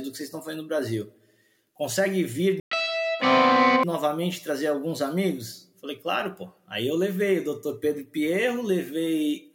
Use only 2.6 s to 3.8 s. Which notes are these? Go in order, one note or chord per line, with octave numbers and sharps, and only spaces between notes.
E5
B3 C4 D5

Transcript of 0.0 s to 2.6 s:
do que vocês estão fazendo no Brasil. Consegue vir